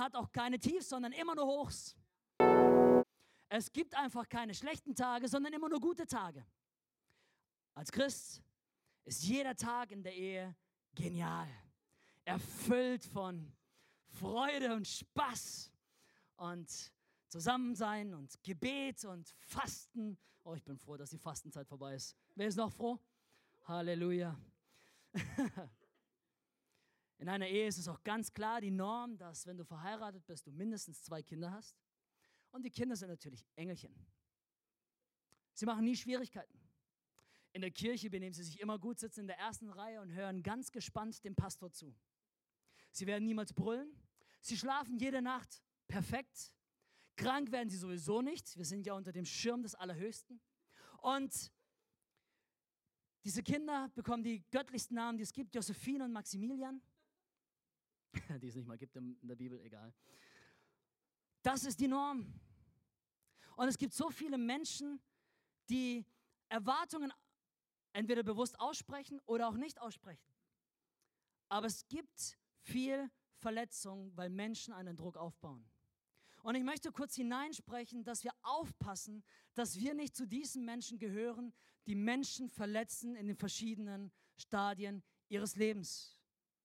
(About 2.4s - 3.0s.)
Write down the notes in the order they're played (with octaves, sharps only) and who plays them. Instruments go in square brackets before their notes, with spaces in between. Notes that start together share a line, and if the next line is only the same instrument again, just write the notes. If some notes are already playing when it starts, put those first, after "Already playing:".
Already playing: [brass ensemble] E2 B2 F#3 B3 A4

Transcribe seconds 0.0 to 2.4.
hat auch keine Tiefs, sondern immer nur Hochs.